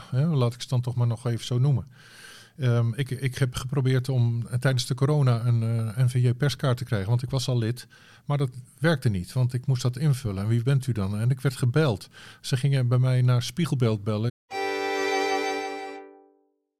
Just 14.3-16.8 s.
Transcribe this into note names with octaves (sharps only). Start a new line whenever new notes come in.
D4 G4 A4 B4 G5